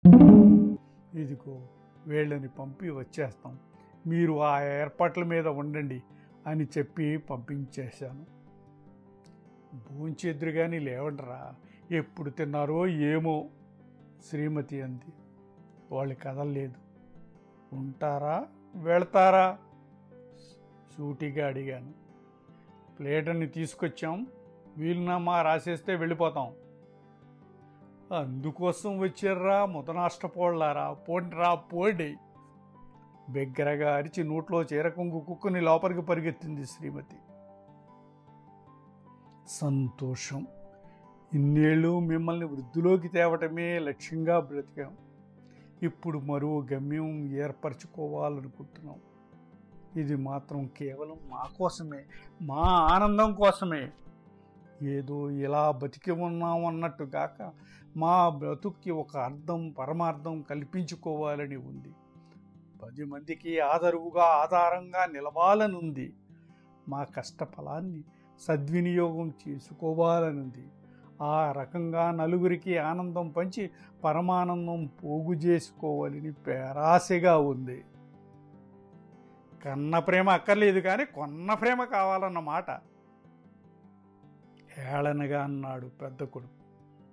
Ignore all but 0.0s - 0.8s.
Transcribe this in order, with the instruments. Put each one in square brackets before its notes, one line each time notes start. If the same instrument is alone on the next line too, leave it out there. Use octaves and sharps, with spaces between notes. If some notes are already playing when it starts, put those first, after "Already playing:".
[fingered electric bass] F3
B3
D4
G#3